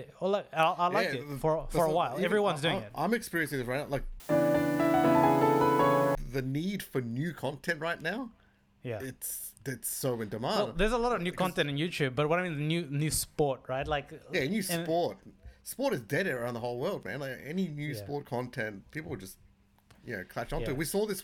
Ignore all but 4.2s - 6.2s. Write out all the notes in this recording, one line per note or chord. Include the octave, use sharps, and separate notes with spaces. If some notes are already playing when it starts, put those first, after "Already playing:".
C#3 E3 B3 D4 D5
D4 D5
E4 E5
F#5
C#3 E3 B3 E4 E5
A5
G#4 G#5
A4 A5
B4 B5
C#3 E3 B3 C#5 C#6